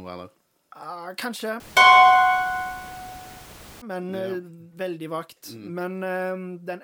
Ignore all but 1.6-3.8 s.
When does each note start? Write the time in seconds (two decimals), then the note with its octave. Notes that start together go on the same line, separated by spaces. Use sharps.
1.77 F#5 C6 C#6